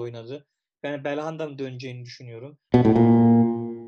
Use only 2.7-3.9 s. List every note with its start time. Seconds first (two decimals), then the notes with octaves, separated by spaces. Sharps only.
2.74 B2
2.85 A2
2.96 A#2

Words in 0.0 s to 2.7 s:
oynadı. Ben Belhanda'nın döneceğini düşünüyorum.